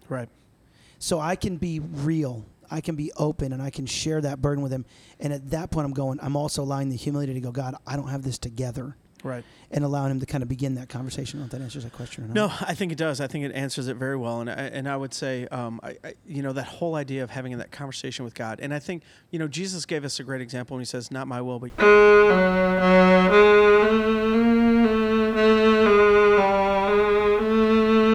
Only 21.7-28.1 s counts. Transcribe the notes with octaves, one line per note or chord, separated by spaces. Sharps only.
G#3
F#3
F#3
G#3
A3
A#3
A3
A3
G#3
G3
G#3
A3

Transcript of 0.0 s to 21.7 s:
Right. So I can be real. I can be open and I can share that burden with him. And at that point, I'm going, I'm also allowing the humility to go, God, I don't have this together. Right. And allowing him to kind of begin that conversation. I don't know if that answers that question or not. No, I think it does. I think it answers it very well, and I, and I would say, um, I, I, you know, that whole idea of having that conversation with God, and I think, you know, Jesus gave us a great example when he says, "Not my will, but